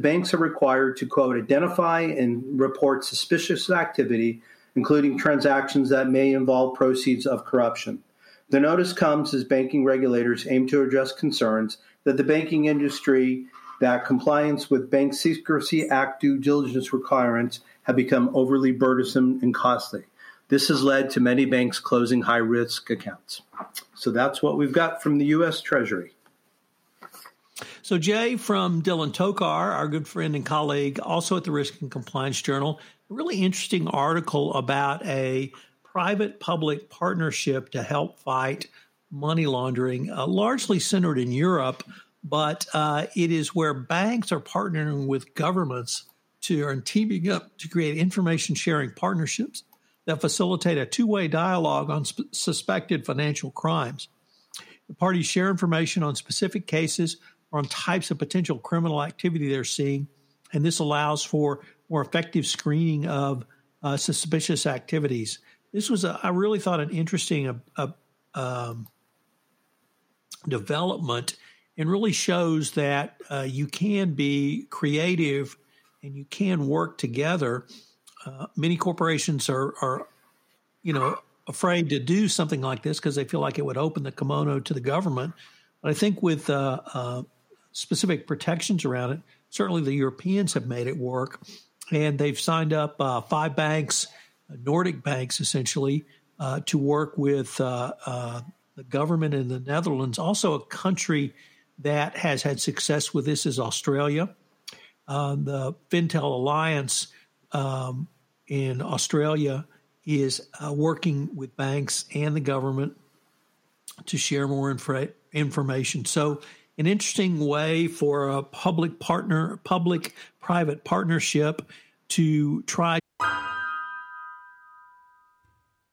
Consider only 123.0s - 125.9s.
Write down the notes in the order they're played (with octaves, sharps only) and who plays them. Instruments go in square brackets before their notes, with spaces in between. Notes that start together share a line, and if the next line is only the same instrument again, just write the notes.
[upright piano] B5 D#6 F6 G6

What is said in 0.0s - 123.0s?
banks are required to, quote, identify and report suspicious activity, including transactions that may involve proceeds of corruption. The notice comes as banking regulators aim to address concerns that the banking industry that compliance with Bank Secrecy Act due diligence requirements have become overly burdensome and costly. This has led to many banks closing high risk accounts. So that's what we've got from the U.S. Treasury. So, Jay from Dylan Tokar, our good friend and colleague, also at the Risk and Compliance Journal, a really interesting article about a private public partnership to help fight money laundering, uh, largely centered in Europe, but uh, it is where banks are partnering with governments to and teaming up to create information sharing partnerships that facilitate a two way dialogue on sp- suspected financial crimes. The parties share information on specific cases or on types of potential criminal activity they're seeing, and this allows for more effective screening of uh, suspicious activities. This was, a, I really thought, an interesting uh, uh, um, development and really shows that uh, you can be creative and you can work together uh, many corporations are, are, you know, afraid to do something like this because they feel like it would open the kimono to the government. But I think with uh, uh, specific protections around it, certainly the Europeans have made it work, and they've signed up five banks, Nordic banks essentially, to work with the government in the Netherlands, also a country that has had success with this is Australia. Uh, the Fintel Alliance um, in Australia is uh, working with banks and the government to share more infra- information. So, an interesting way for a public partner, public private partnership to try